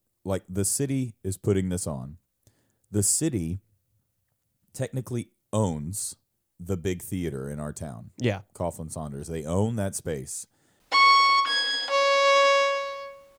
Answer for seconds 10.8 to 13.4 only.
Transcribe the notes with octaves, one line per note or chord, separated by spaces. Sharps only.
C#6
G#6
C#5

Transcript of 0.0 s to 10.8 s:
like the city is putting this on. The city technically owns the big theater in our town. Yeah, Coughlin Saunders. They own that space.